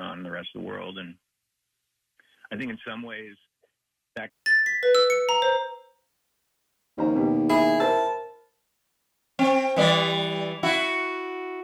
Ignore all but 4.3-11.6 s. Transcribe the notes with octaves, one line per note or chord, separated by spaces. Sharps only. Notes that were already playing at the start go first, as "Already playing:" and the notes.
A6
B6
B4
E6
C#7
A#5
C5
D#2 C#4 C5 A#5
B2 G4
E4 G#4
A#4 C5 A5 E6
C4
E3 G3 D5
E4 F#4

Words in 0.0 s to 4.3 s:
on in the rest of the world, and I think in some ways that